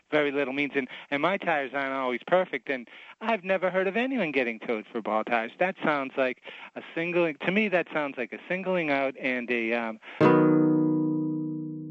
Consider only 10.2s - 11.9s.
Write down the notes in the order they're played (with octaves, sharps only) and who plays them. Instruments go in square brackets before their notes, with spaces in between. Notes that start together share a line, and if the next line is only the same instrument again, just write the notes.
[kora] D#3 F#3 B3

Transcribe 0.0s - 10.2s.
very little means, and and my tires aren't always perfect, and I've never heard of anyone getting towed for bald tires. That sounds like a singling. To me, that sounds like a singling out and a um,